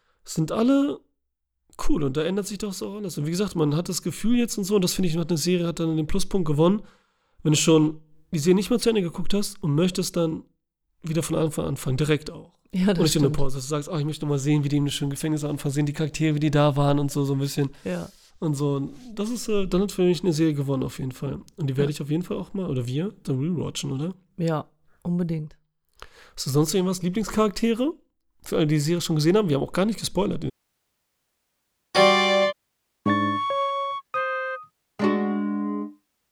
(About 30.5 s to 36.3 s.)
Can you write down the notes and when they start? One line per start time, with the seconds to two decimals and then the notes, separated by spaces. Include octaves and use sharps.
31.95 G3 F#4 D5 C6
33.06 G#2 D4 C#6 A6
33.50 C#5
34.14 C5 D#6
34.99 G#3 D4 F#4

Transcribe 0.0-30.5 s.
sind alle cool und da ändert sich doch so auch alles. Und wie gesagt, man hat das Gefühl jetzt und so, und das finde ich, hat eine Serie hat dann den Pluspunkt gewonnen, wenn du schon die Serie nicht mal zu Ende geguckt hast und möchtest dann wieder von Anfang an anfangen, direkt auch. Ja, das nicht in der stimmt. Pause, dass du sagst, ach, ich möchte mal sehen, wie die im schönen Gefängnis anfangen, sehen die Charaktere, wie die da waren und so, so ein bisschen. Ja. Und so, das ist, äh, dann hat für mich eine Serie gewonnen auf jeden Fall. Und die werde ich auf jeden Fall auch mal, oder wir, dann rewatchen, oder? ja, unbedingt. Hast du sonst irgendwas? Lieblingscharaktere? Für alle, die die Serie schon gesehen haben, wir haben auch gar nicht gespoilert in